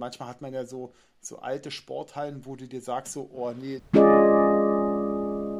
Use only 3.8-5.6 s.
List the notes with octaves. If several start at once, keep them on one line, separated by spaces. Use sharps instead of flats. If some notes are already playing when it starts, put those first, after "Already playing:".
G#3 C#4 F4 G#4 D5 D#5